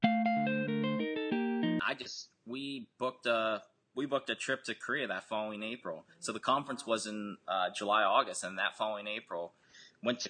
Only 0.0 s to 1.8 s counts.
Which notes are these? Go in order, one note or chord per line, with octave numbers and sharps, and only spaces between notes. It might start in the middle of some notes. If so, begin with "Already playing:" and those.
A3 F5
F5
D3
C5
A3 A#4
C5
D#4 A#4
A4
A#3 G4
F3 D#4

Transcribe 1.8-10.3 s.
I just we booked a we booked a trip to Korea that following April. So the conference was in uh, July August, and that following April went to